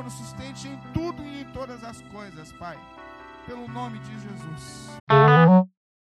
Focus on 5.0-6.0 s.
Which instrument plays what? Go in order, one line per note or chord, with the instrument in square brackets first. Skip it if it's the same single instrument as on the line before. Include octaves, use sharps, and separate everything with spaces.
[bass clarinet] C#3 [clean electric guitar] A3
[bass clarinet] D3 [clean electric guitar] B3
[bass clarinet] E3
F#3